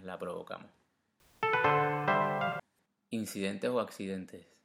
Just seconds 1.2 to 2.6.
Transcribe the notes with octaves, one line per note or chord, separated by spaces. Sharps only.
A4
B4
D3 A4 C5
G3 C5 E5
F5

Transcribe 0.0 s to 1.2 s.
la provocamos.